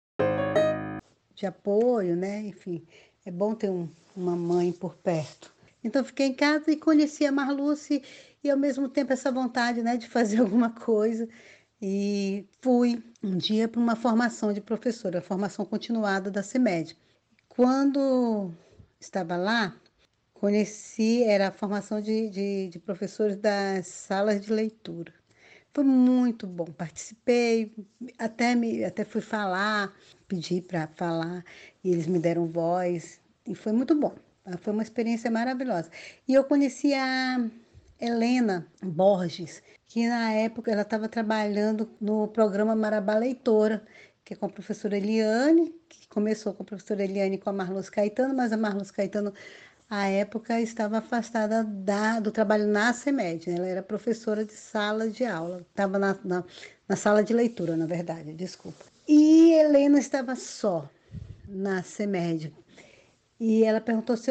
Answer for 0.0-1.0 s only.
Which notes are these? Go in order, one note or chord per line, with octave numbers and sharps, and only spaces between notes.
G#1 C5
C#5
G#1 D#5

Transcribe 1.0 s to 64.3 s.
de apoio, né? Enfim, é bom ter um, uma mãe por perto. Então fiquei em casa e conheci a Marluce e ao mesmo tempo essa vontade, né, de fazer alguma coisa. E fui um dia para uma formação de professora, a formação continuada da CEMED. Quando estava lá, conheci, era a formação de, de, de professores das salas de leitura. Foi muito bom, participei, até, me, até fui falar, pedi para falar, e eles me deram voz, e foi muito bom. Foi uma experiência maravilhosa. E eu conheci a Helena Borges, que na época ela estava trabalhando no programa Marabá Leitora, que é com a professora Eliane, que começou com a professora Eliane e com a Marluz Caetano, mas a Marluz Caetano à época estava afastada da, do trabalho na CEMED, né? ela era professora de sala de aula, estava na, na, na, sala de leitura, na verdade, desculpa. E Helena estava só na CEMED, e ela perguntou se